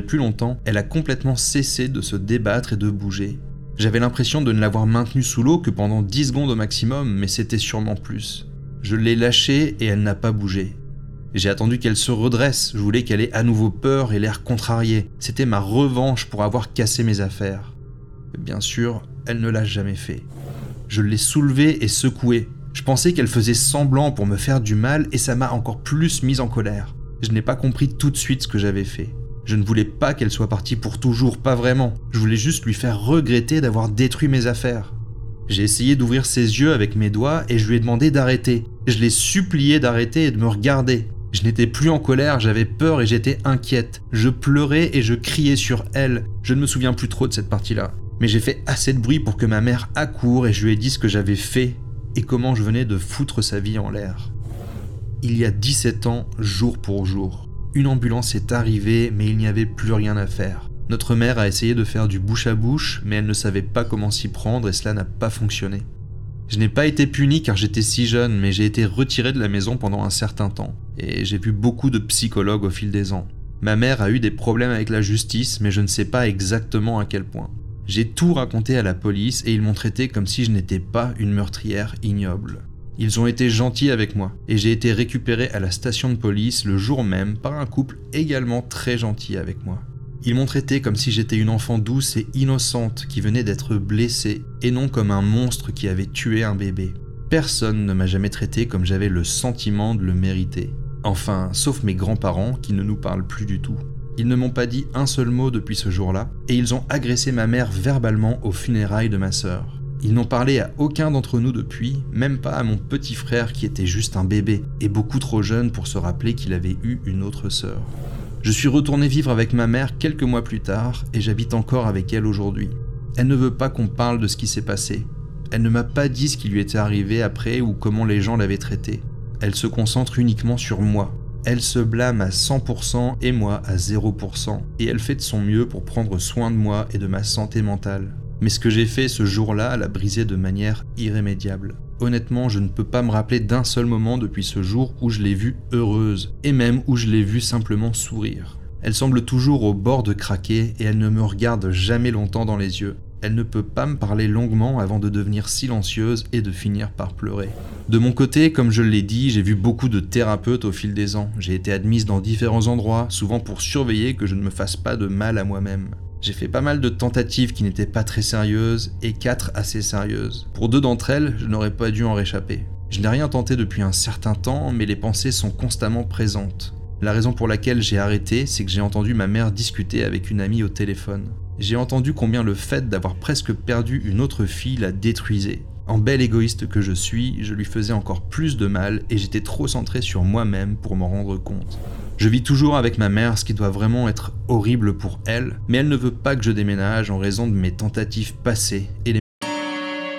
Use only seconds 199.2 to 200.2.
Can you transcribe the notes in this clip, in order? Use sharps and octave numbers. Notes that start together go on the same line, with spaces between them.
D4 C#5 A#5